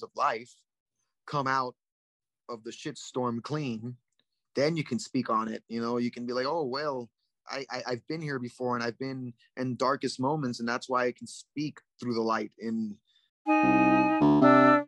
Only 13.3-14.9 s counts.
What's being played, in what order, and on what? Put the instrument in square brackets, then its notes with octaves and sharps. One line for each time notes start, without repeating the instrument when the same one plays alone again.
[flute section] D#4 G#5
[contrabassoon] C2
D2
[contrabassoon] C3 [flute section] D4 E6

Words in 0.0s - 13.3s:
of life, come out of the shitstorm clean. Then you can speak on it. You know, you can be like, oh well, I, I I've been here before and I've been in darkest moments, and that's why I can speak through the light. And